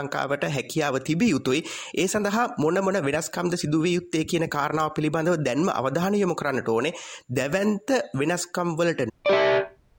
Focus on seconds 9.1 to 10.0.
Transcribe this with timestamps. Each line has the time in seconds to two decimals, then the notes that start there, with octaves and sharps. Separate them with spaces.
9.26 D5
9.29 G4
9.33 E5